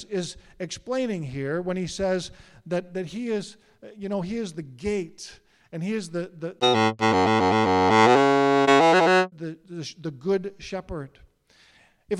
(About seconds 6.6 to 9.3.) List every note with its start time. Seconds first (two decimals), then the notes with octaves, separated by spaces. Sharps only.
6.62 B2
6.74 A2
7.01 A2
7.13 F#2
7.26 A2
7.40 F#2
7.51 A2
7.65 F#2
7.90 A2
8.07 B2
8.16 C#3
8.67 C#3
8.80 E3
8.93 F#3
9.00 E3
9.07 F#3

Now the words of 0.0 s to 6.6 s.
is explaining here when he says that, that he is, you know, he is the gate and he is the, the,